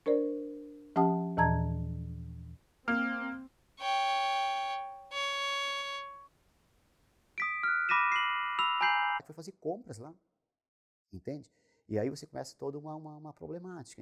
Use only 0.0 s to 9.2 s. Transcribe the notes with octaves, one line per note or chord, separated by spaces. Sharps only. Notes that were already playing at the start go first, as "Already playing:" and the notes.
D4 A#4 C5 D5
F3 C#4 G4 F#5 A5 D#6
D#2 A#2 E3 A5 A#5 G#6
A#3 C4 F6
C#5 G5
C#5
D#6 B6 D7
F6 F#6
B5 D6 A#6 B6 D#7 E7
C7 F#7
B5 E6 F7
G#5 A#5 B5 G6 C7 F#7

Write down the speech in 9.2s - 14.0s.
que foi fazer compras lá. Entende? E aí você começa toda uma, uma, uma problemática.